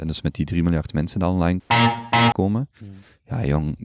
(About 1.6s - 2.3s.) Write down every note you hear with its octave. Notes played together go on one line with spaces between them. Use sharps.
A#2
A#2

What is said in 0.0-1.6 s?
En dus met die 3 miljard mensen die online